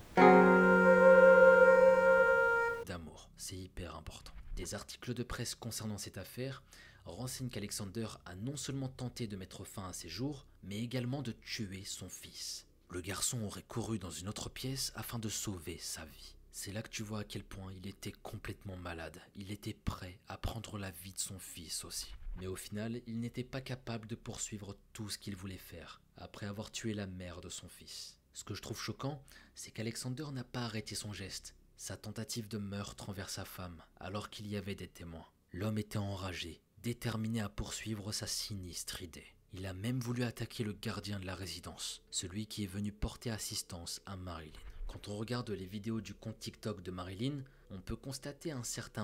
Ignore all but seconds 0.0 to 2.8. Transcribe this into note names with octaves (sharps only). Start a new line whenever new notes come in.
F#3 C4 G#4 A#4 C5